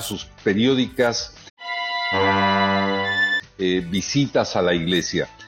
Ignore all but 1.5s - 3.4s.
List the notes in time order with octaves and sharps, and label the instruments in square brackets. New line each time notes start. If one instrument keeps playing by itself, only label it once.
[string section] F5 B5
[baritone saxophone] G2
[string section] A6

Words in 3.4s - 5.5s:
eh, visitas a la iglesia.